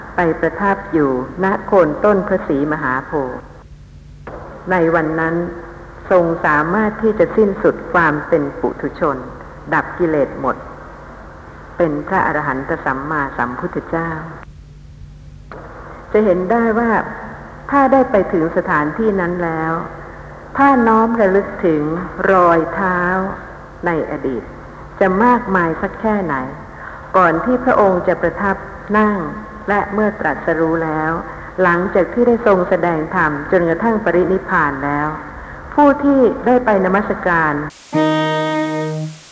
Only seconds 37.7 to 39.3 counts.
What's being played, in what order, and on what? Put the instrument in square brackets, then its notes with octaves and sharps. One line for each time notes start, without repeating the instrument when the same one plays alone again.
[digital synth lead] D#3 [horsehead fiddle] D#4